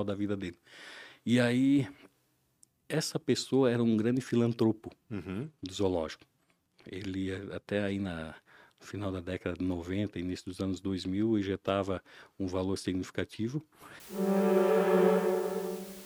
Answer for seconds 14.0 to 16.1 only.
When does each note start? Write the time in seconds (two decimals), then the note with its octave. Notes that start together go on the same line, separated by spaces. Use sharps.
14.14 F#3 G3 A4